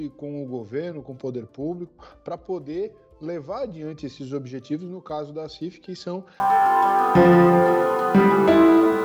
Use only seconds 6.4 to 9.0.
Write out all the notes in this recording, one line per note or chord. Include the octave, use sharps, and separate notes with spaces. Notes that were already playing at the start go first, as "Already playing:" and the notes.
Already playing: C3 G3 C4
A4
F4
G3
B3
F3 A4
F4
G3
B3
F4
B3
A2 G3
E3
E4 F4
B3
A2